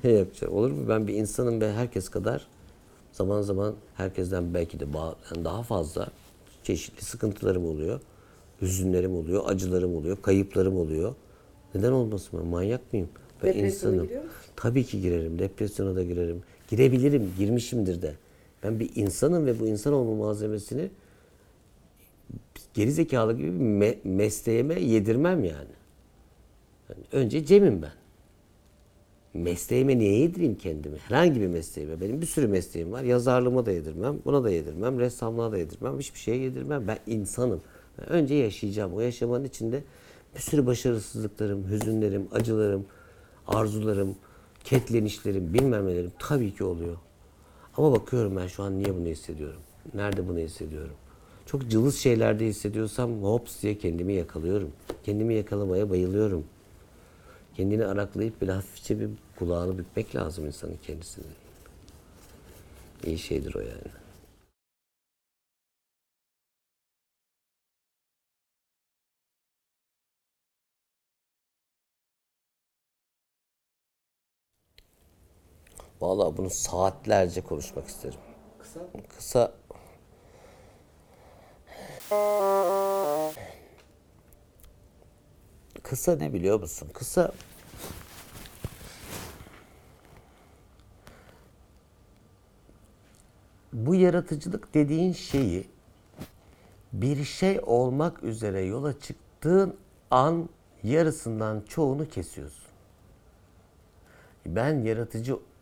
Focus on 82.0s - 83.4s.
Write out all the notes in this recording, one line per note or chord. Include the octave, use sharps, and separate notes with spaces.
G#3
G3
F3
G3
D3
D#3